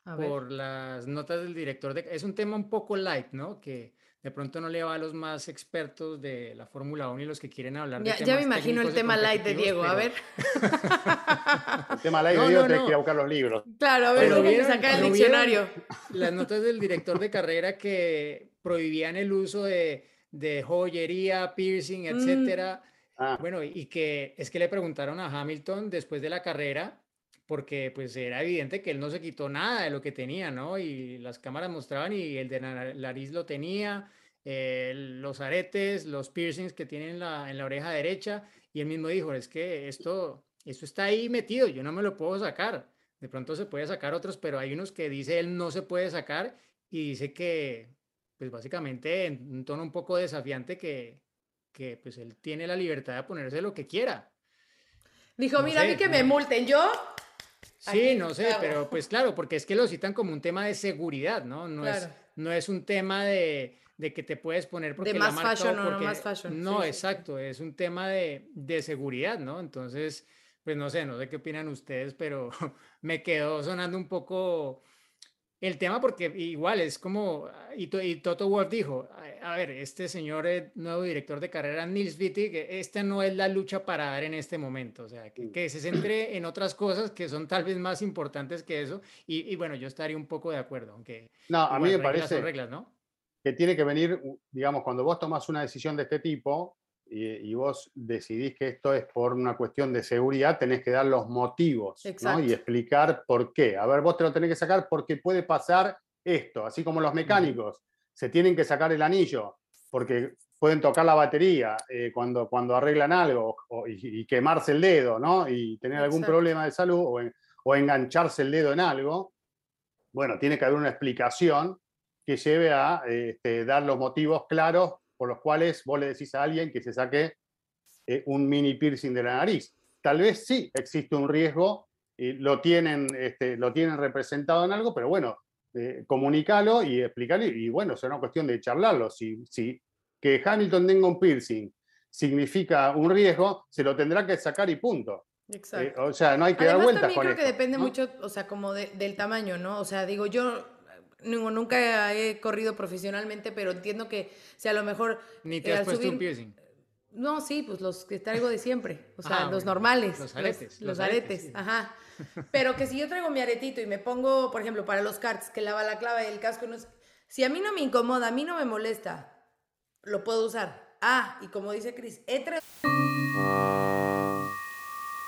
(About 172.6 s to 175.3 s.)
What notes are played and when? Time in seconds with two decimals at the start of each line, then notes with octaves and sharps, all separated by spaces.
172.84 C#3 C4 D4 C#6 D6 A#6
173.36 G2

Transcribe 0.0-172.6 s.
por las notas del director de... Es un tema un poco light, ¿no? Que de pronto no le va a los más expertos de la Fórmula 1 y los que quieren hablar ya, de Ya me imagino el tema light de Diego, a ver. el tema light de Diego no, que ir a buscar los libros. Claro, a ver, tengo que sacar el diccionario. Las notas del director de carrera que prohibían el uso de, de joyería, piercing, mm. etcétera. Ah. Bueno, y que es que le preguntaron a Hamilton después de la carrera porque pues era evidente que él no se quitó nada de lo que tenía, ¿no? Y las cámaras mostraban y el de la nariz lo tenía, eh, los aretes, los piercings que tiene en la, en la oreja derecha, y él mismo dijo, es que esto, esto está ahí metido, yo no me lo puedo sacar. De pronto se puede sacar otros, pero hay unos que dice él no se puede sacar y dice que, pues básicamente en un tono un poco desafiante que, que pues él tiene la libertad de ponerse lo que quiera. Dijo, mira, a mí que me multen, yo Sí, no sé, pero pues claro, porque es que lo citan como un tema de seguridad, ¿no? No, es, no es un tema de, que te puedes poner porque de más fashion o no más fashion. No, exacto, es un tema de, de, seguridad, ¿no? Entonces, pues no sé, no sé qué opinan ustedes, pero me quedó sonando un poco el tema porque igual es como, y, Toto Wolf dijo, a, ver, este señor nuevo director de carrera, Nils Wittig, esta no es la lucha para dar en este momento, o sea, que, se centre en otras cosas que son tal vez más importantes que eso, y, bueno, yo estaría un poco de acuerdo, aunque... No, a mí me parece reglas, ¿no? que tiene que venir, digamos, cuando vos tomas una decisión de este tipo, y, vos decidís que esto es por una cuestión de seguridad, tenés que dar los motivos y explicar por qué. A ver, vos te lo tenés que sacar porque puede pasar esto, así como los mecánicos se tienen que sacar el anillo porque pueden tocar la batería eh, cuando, cuando arreglan algo y, quemarse el dedo, ¿no? Y tener algún problema de salud o, o engancharse el dedo en algo. Bueno, tiene que haber una explicación que lleve a este, dar los motivos claros por los cuales vos le decís a alguien que se saque eh, un mini piercing de la nariz. Tal vez sí existe un riesgo, y lo, tienen, este, lo tienen representado en algo, pero bueno, eh, comunícalo y explícalo. Y bueno, es una cuestión de charlarlo. Si, si que Hamilton tenga un piercing significa un riesgo, se lo tendrá que sacar y punto. Exacto. Eh, o sea, no hay que dar vueltas también creo que depende mucho, o sea, como del tamaño, ¿no? O sea, digo, yo nunca he corrido profesionalmente, pero entiendo que si a lo mejor... Ni te has puesto un piercing. No, sí, pues los que traigo de siempre, o sea, los normales. Los aretes. Los, aretes, ajá. Pero que si yo traigo mi aretito y me pongo, por ejemplo, para los karts, que la balaclava y el casco, no si a mí no me incomoda, a mí no me molesta, lo puedo usar. Ah, y como dice Cris, entra